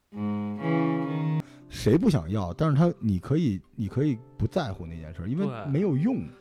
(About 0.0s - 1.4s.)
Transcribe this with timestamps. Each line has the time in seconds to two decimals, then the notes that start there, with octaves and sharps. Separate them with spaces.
0.14 G#2
0.61 C#3 E3
1.08 D#3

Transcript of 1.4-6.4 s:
谁不想要，但是他你可以你可以不在乎那件事儿，因为没有用，